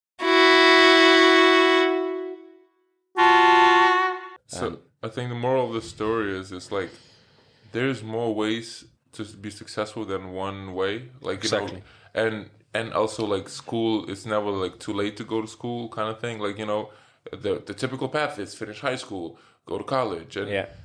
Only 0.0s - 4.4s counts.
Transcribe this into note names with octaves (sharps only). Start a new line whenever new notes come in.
E4 F#4
F4 F#4 A5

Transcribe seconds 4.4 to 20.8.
So I think the moral of the story is it's like there's more ways to be successful than one way. Like you Exactly. know, and and also like school it's never like too late to go to school kind of thing. Like you know, the the typical path is finish high school, go to college, and Yeah.